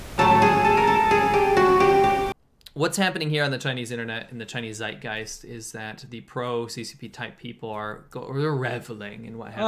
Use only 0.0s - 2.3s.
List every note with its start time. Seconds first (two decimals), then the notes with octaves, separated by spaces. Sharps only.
0.18 A2 F#3 A3 A4
0.42 G#4
0.65 A4
0.77 A#4
0.87 A4
1.11 G#4
1.34 G4
1.57 F#4
1.80 G4
2.04 G4